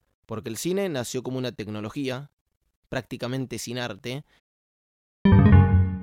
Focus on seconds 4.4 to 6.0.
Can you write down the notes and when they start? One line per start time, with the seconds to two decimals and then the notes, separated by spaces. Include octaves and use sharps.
5.25 G3
5.32 G2
5.39 C#3
5.46 G#3
5.52 F#2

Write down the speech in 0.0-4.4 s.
Porque el cine nació como una tecnología, prácticamente sin arte,